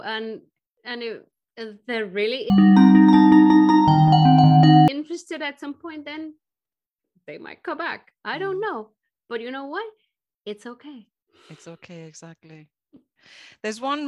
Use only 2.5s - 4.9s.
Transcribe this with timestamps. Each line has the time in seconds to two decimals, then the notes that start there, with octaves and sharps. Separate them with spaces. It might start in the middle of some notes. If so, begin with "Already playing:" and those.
Already playing: G3 F#5
2.58 D#4
2.76 C4 A#5
2.95 D#4
3.08 A#5
3.13 D#4 A5
3.32 D#4 A#5
3.50 D#4 A#5
3.69 D#4 A#5
3.87 D#3 G5
4.07 D#3
4.12 F#5
4.25 C4
4.38 F#5
4.44 D#3
4.63 D#4 F#5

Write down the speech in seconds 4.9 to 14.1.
interested at some point, then they might come back. I don't mm. know. But you know what? it's okay. It's okay, exactly. There's one